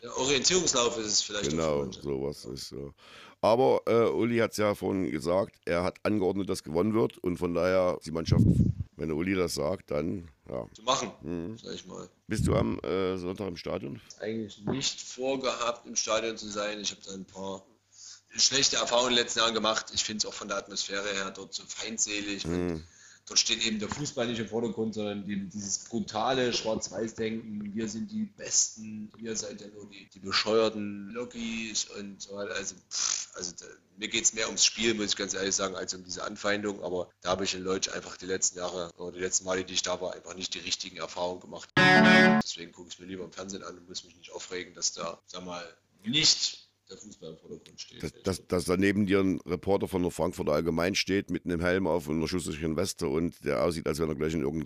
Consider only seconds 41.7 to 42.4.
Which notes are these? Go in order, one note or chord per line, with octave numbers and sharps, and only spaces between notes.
D3 F#3
A3
F#3
C#4